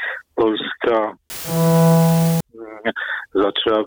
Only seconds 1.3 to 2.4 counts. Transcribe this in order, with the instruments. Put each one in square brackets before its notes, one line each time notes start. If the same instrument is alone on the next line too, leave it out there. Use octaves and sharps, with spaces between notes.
[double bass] E3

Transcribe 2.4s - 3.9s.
mm, zaczęła